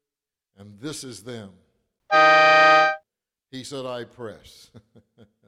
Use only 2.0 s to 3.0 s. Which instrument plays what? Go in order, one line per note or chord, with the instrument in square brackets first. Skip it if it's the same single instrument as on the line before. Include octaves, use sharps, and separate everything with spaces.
[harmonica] D#5 G5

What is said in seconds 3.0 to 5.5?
He said, I press.